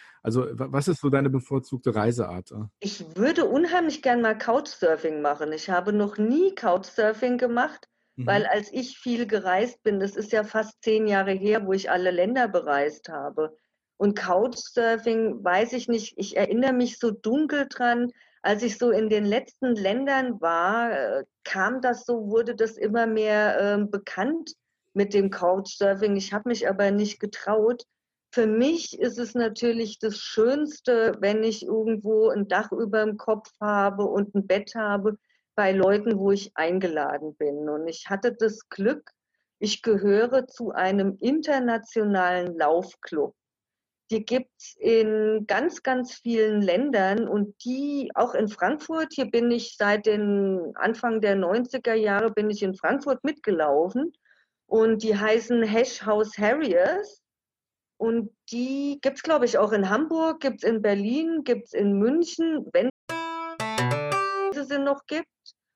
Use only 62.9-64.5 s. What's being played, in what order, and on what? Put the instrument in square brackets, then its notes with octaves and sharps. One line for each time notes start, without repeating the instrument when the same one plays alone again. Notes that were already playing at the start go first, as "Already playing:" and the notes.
[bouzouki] E4
A3
B2
D3
G4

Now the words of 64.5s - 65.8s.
sie sie noch gibt.